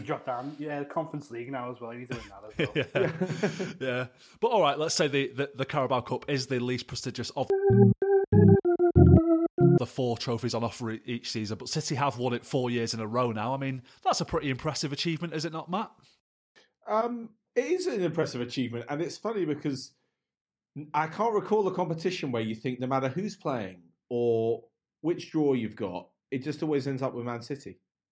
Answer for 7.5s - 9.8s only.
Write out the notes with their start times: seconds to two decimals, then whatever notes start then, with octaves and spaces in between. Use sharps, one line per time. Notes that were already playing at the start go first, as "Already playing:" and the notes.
Already playing: G4
7.70 A#2 G3
8.02 G4
8.32 G#2 E3 G3 G#4
8.48 G4
8.65 F4
8.79 F4
8.95 F2 C3 D#3 F#3 F4
9.06 F4
9.17 E4
9.58 C#3 F3 F4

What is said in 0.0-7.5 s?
he's dropped down. Yeah, Conference League now as well. He's doing that as well. yeah. But all right, let's say the, the, the Carabao Cup is the least prestigious of